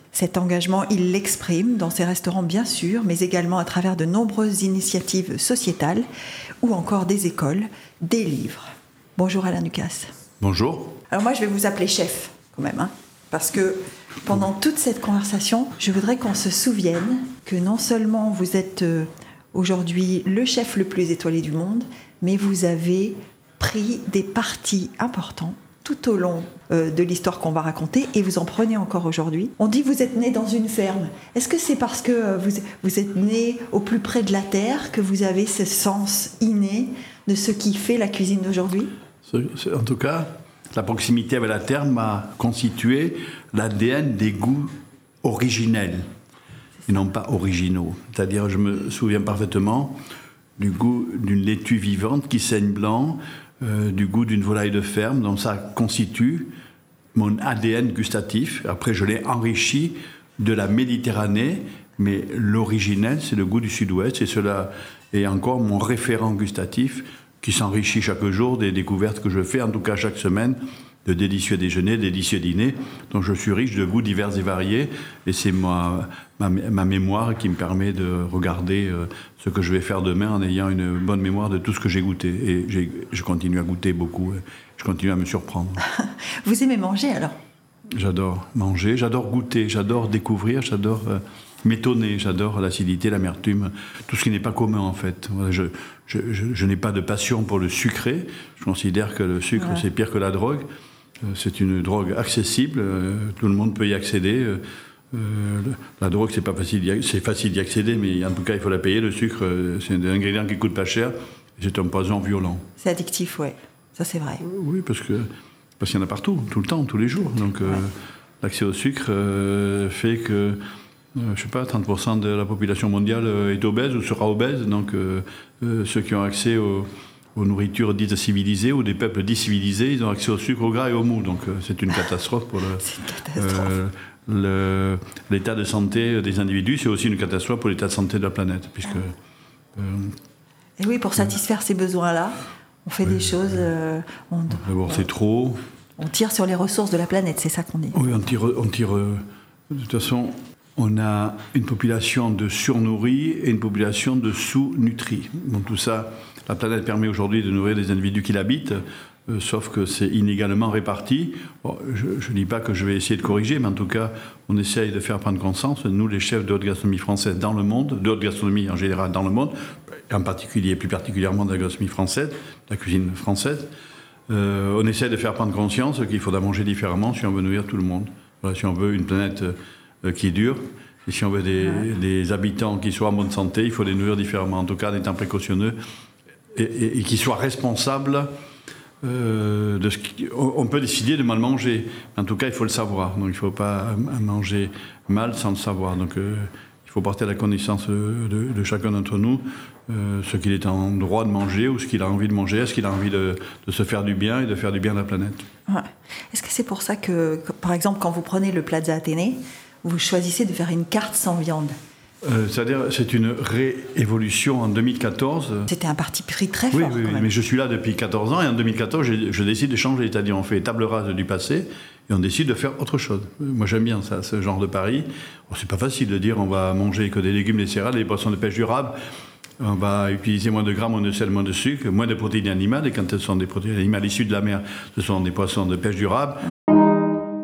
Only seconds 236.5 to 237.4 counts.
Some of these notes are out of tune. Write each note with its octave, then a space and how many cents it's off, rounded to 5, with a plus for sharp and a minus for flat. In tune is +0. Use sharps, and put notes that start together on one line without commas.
E3 +0 G#3 -45 D#4 +0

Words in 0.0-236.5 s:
Cet engagement, il l'exprime dans ses restaurants bien sûr, mais également à travers de nombreuses initiatives sociétales ou encore des écoles, des livres. Bonjour Alain Ducasse. Bonjour. Alors moi je vais vous appeler chef quand même, hein parce que pendant toute cette conversation, je voudrais qu'on se souvienne que non seulement vous êtes euh, aujourd'hui le chef le plus étoilé du monde, mais vous avez pris des partis importants tout au long euh, de l'histoire qu'on va raconter et vous en prenez encore aujourd'hui. On dit vous êtes né dans une ferme. Est-ce que c'est parce que euh, vous, vous êtes né au plus près de la terre que vous avez ce sens inné de ce qui fait la cuisine d'aujourd'hui? En tout cas, la proximité avec la terre m'a constitué l'ADN des goûts originels et non pas originaux. C'est-à-dire, je me souviens parfaitement du goût d'une laitue vivante qui saigne blanc, euh, du goût d'une volaille de ferme, donc ça constitue mon ADN gustatif. Après, je l'ai enrichi de la Méditerranée, mais l'originel, c'est le goût du sud-ouest, et cela est encore mon référent gustatif qui s'enrichit chaque jour des découvertes que je fais, en tout cas chaque semaine, de délicieux déjeuners, délicieux dîners. Donc je suis riche de goûts divers et variés, et c'est ma, ma, mémoire qui me permet de regarder euh, ce que je vais faire demain en ayant une bonne mémoire de tout ce que j'ai goûté. Et je continue à goûter beaucoup, je continue à me surprendre. Vous aimez manger alors? J'adore manger, j'adore goûter, j'adore découvrir, j'adore... Euh, m'étonner. J'adore l'acidité, l'amertume, tout ce qui n'est pas commun en fait. Je, je, n'ai pas de passion pour le sucré. Je considère que le sucre c'est pire que la drogue. Euh, c'est une drogue accessible, euh, tout le monde peut y accéder. Euh, la drogue, c'est pas facile, c'est facile d'y accéder, mais en tout cas, il faut la payer. Le sucre, c'est un ingrédient qui coûte pas cher. C'est un poison violent. C'est addictif, ouais. Ça, c'est vrai. Oui, parce que parce qu'il y en a partout, tout le temps, tous les jours. Donc, l'accès au sucre fait que euh, je sais pas, 30% de la population mondiale euh, est obèse ou sera obèse. Donc, euh, ceux qui ont accès aux, nourritures dites civilisées ou des peuples dits civilisés, ils ont accès au sucre, au gras et au mou. Donc, c'est une catastrophe pour l'état de santé des individus. C'est aussi une catastrophe pour l'état de santé de la planète, puisque. et oui, pour satisfaire ces besoins-là, on fait des choses. D'abord, c'est trop. On tire sur les ressources de la planète, c'est ça qu'on dit. Oui, on tire. On tire de toute façon, on a une population de surnourris et une population de sous-nutris. Donc tout ça, la planète permet aujourd'hui de nourrir les individus qui l'habitent, euh, sauf que c'est inégalement réparti. je ne dis pas que je vais essayer de corriger, mais en tout cas, on essaye de faire prendre conscience, nous les chefs de haute gastronomie française dans le monde, de haute gastronomie en général dans le monde, en particulier, plus particulièrement de la gastronomie française, de la cuisine française, euh, on essaie de faire prendre conscience qu'il faudra manger différemment si on veut nourrir tout le monde. si on veut une planète euh, qui dure. Et si on veut des, habitants qui soient en bonne santé, il faut les nourrir différemment, en tout cas en étant précautionneux, et, et, qui soient responsables euh, de ce on peut décider de mal manger, en tout cas il faut le savoir. Donc il ne faut pas manger mal sans le savoir. Donc euh, il faut porter à la connaissance de, chacun d'entre nous ce qu'il est en droit de manger ou ce qu'il a envie de manger, est-ce qu'il a envie de, se faire du bien et de faire du bien à la planète? Est-ce que c'est pour ça que, par exemple, quand vous prenez le Plaza Athénée, vous choisissez de faire une carte sans viande. Euh, c'est-à-dire, c'est une réévolution en 2014. C'était un parti pris très fort. Oui, oui, mais je suis là depuis 14 ans et en 2014, je, décide de changer. C'est-à-dire, on fait table rase du passé et on décide de faire autre chose. Moi, j'aime bien ça, ce genre de pari. c'est pas facile de dire on va manger que des légumes, des céréales, des poissons de pêche durable on va utiliser moins de grammes, moins de sel, moins de sucre, moins de protéines animales. Et quand ce sont des protéines animales issues de la mer, ce sont des poissons de pêche durable,